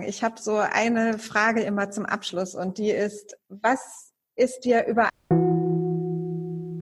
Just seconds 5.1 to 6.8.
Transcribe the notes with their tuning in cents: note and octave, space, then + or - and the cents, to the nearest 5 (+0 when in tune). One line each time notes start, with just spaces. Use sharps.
E3 +15 F#4 -25